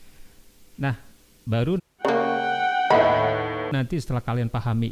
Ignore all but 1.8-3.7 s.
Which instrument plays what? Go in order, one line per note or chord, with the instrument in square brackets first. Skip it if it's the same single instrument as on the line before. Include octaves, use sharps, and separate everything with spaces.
[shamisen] C#3 A#3 [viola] F#5 G5
[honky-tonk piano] D#2 A2 B3 [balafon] D#5 E5 [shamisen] B5